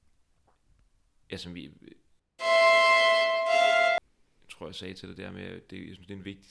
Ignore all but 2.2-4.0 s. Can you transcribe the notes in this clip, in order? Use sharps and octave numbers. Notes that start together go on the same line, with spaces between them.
E5 C6
E5 F5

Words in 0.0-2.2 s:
ja, som vi,